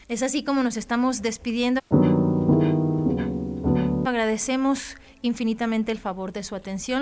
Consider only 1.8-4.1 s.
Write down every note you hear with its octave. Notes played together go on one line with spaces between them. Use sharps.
G2 D#3 F#3 B3
D#3 G3 B3 E4 G#4
D#2 C#3 F#3 B3
D2 D3 F#3 B3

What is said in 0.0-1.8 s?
Es así como nos estamos despidiendo.